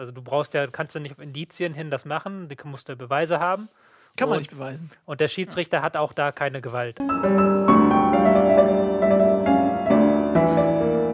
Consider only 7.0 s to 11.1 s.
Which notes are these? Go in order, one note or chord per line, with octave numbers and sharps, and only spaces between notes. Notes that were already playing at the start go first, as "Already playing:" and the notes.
Already playing: C#4
E6
G3
E6
D2 C#6
G5
G3 F5
E5
D5
E5
G3 D5
G3 E5
D5
E5
C#4 F5
E5
D2 D5
E3 E5
D5
A#3